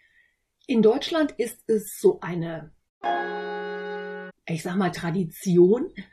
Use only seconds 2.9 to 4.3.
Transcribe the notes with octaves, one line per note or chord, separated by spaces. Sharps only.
F#3 F4 F#4 G#4 G#5